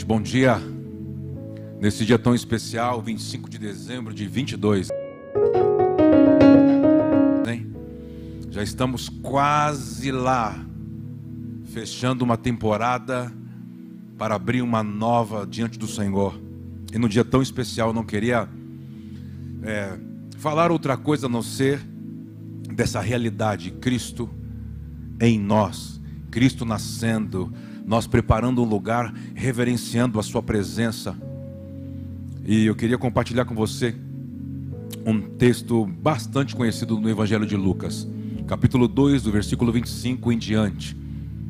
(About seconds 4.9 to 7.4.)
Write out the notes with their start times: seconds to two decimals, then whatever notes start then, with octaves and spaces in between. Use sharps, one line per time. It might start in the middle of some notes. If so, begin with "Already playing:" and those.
Already playing: C#5
5.35 G#4
5.42 A#4
5.54 F#4
5.60 G#4
5.79 F#4
5.99 D#4
6.12 C#4
6.26 D#4
6.41 C#4
6.54 C#4
6.83 D#4
6.99 D#4
7.12 C#4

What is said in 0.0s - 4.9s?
Bom dia. Nesse dia tão especial, 25 de dezembro de 22,